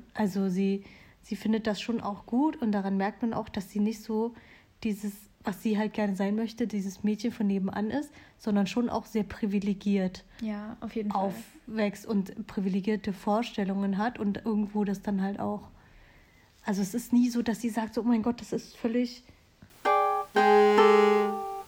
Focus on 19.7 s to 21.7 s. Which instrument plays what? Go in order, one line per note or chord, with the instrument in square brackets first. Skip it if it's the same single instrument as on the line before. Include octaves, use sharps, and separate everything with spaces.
[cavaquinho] G#4 D5 G5
[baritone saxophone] G#3 [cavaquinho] G#4 G5
[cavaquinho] G4 A4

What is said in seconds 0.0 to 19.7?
Also sie, sie findet das schon auch gut und daran merkt man auch, dass sie nicht so dieses, was sie halt gerne sein möchte, dieses Mädchen von nebenan ist, sondern schon auch sehr privilegiert. Ja, auf jeden Fall. Aufwächst und privilegierte Vorstellungen hat und irgendwo das dann halt auch. Also es ist nie so, dass sie sagt, so, oh mein Gott, das ist völlig